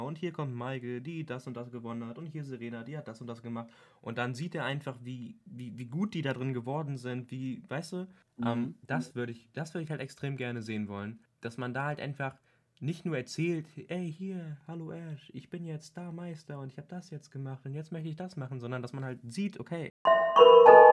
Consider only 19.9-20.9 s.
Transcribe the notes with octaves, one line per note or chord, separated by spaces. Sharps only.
E5 C6
A#4 B4 B5 C#6
A4 B4 D#5 G#5 A5